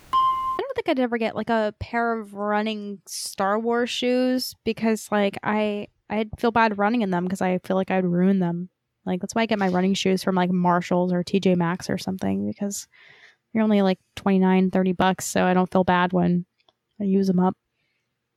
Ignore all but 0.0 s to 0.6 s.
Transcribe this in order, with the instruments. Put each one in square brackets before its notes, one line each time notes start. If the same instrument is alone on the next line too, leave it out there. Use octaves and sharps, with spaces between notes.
[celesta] C6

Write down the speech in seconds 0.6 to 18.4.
don't think I'd ever get like a pair of running Star Wars shoes because like I I'd feel bad running in them because I feel like I'd ruin them. Like that's why I get my running shoes from like Marshalls or TJ Maxx or something because you're only like 29 30 bucks so I don't feel bad when I use them up.